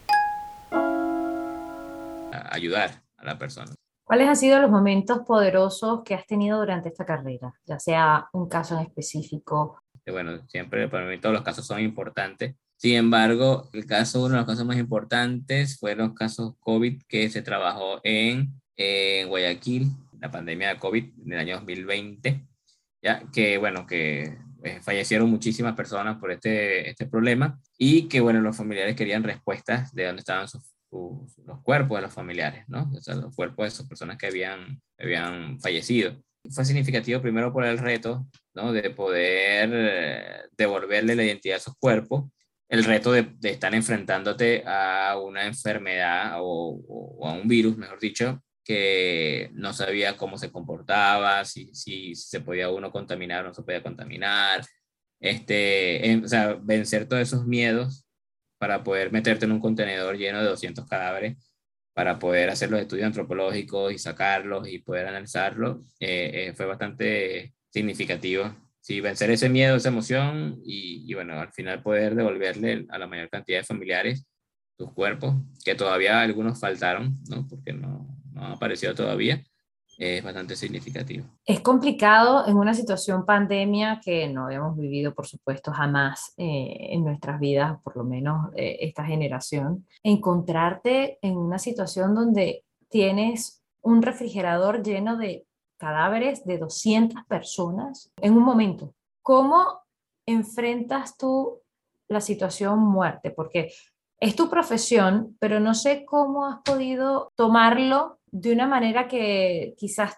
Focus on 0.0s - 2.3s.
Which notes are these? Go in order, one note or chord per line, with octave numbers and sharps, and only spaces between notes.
G#5 G#6
C#4 E4 F5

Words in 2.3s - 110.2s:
ayudar a la persona. ¿Cuáles han sido los momentos poderosos que has tenido durante esta carrera? Ya sea un caso en específico. Bueno, siempre para mí todos los casos son importantes. Sin embargo, el caso, uno de los casos más importantes fueron los casos COVID que se trabajó en, en Guayaquil, la pandemia de COVID en el año 2020, ya que bueno, que eh, fallecieron muchísimas personas por este, este problema y que bueno, los familiares querían respuestas de dónde estaban sus los cuerpos de los familiares, ¿no? O sea, los cuerpos de esas personas que habían, habían fallecido. Fue significativo primero por el reto, ¿no? De poder eh, devolverle la identidad a esos cuerpos, el reto de, de estar enfrentándote a una enfermedad o, o, a un virus, mejor dicho, que no sabía cómo se comportaba, si, si, se podía uno contaminar o no se podía contaminar, este, o sea, vencer todos esos miedos para poder meterte en un contenedor lleno de 200 cadáveres para poder hacer los estudios antropológicos y sacarlos y poder analizarlos, eh, eh, fue bastante significativo. Sí, vencer ese miedo, esa emoción y, y, bueno, al final poder devolverle a la mayor cantidad de familiares sus cuerpos, que todavía algunos faltaron, ¿no? Porque no, no han aparecido todavía, es bastante significativo. Es complicado en una situación pandemia que no habíamos vivido, por supuesto, jamás eh, en nuestras vidas, por lo menos eh, esta generación, encontrarte en una situación donde tienes un refrigerador lleno de cadáveres de 200 personas en un momento. ¿Cómo enfrentas tú la situación muerte? Porque es tu profesión, pero no sé cómo has podido tomarlo de una manera que quizás